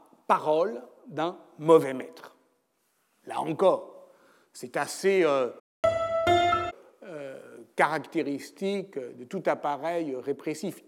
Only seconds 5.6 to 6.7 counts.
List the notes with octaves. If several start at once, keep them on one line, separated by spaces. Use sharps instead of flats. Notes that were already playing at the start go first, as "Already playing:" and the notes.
E5
F4
E6